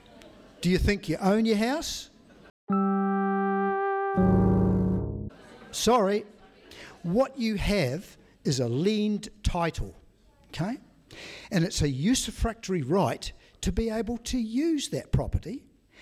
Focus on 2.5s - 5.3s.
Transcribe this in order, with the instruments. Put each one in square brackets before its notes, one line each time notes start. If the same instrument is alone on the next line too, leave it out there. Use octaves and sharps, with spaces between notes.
[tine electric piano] G3 E6 [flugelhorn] G4
[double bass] G#1 C#2 [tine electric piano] F#3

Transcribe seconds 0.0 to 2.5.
Do you think you own your house?